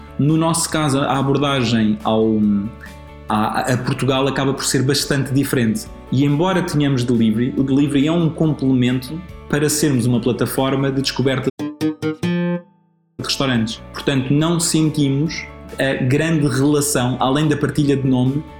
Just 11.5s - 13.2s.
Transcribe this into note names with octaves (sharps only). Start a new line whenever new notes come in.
D3
D#3
D#3
F3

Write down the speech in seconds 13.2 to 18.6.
de restaurantes. Portanto, não sentimos a grande relação, além da partilha de nome,